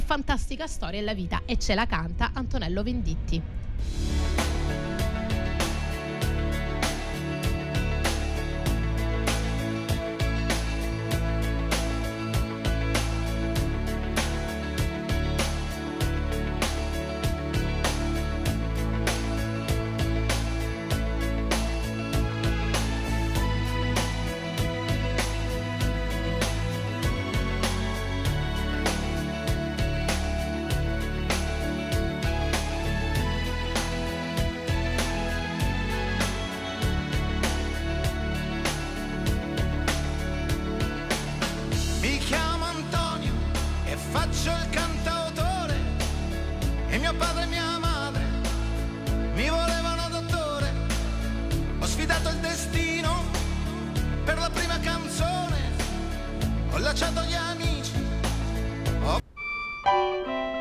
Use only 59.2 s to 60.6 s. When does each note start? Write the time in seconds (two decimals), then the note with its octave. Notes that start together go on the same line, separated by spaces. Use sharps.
59.38 D6
59.86 F#4 D5 G5 B5
60.24 C4 E5